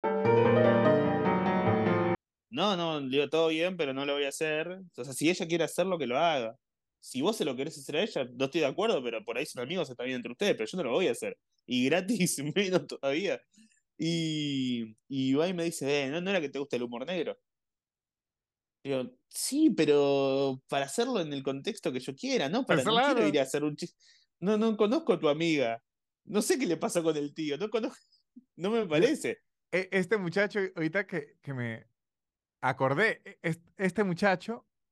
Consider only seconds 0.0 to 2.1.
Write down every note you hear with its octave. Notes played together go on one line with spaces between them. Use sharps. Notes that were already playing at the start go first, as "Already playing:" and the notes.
G3 A4
A#2 A#4
B4
A#2 C5
D#5
G3 D5
D3 D#5
F2
F#3
F#3
A2
F3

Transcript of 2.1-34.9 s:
no, no, le digo, todo bien, pero no lo voy a hacer. O sea, si ella quiere hacerlo, que lo haga. Si vos se lo querés hacer a ella, no estoy de acuerdo, pero por ahí son amigos, está bien entre ustedes, pero yo no lo voy a hacer. Y gratis, menos todavía. Y, y va y me dice, eh, ¿no, ¿no era que te gusta el humor negro? Digo, sí, pero para hacerlo en el contexto que yo quiera, ¿no? Para no quiero ir a hacer un chiste. No, no conozco a tu amiga. No sé qué le pasó con el tío, no conozco, no me parece. E, este muchacho, ahorita que, que me acordé, e, este muchacho